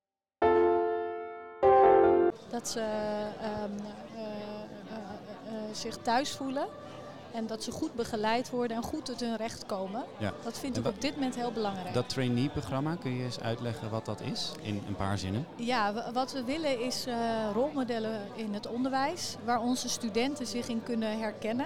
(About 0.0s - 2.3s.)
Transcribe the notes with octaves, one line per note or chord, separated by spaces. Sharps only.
F4 A4
G4 C5
F4 A4
F4